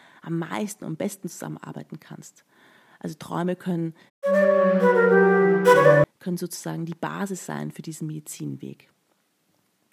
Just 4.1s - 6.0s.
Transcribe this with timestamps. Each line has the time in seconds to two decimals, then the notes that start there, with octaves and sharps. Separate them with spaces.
4.23 G3 C#5
4.33 D5
4.43 C#5
4.52 F#3
4.81 B4
4.95 A#4
5.10 G4
5.38 E3
5.66 D3 B4
5.76 C#5
5.85 D5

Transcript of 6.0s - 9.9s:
können sozusagen die Basis sein für diesen Medizinweg.